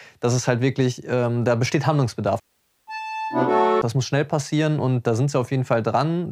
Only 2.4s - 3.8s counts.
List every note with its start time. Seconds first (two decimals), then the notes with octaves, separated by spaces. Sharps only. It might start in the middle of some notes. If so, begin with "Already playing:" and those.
2.89 A5
3.33 C3 F#3 B3 D4 E4
3.46 F#3 A3 F#4 A4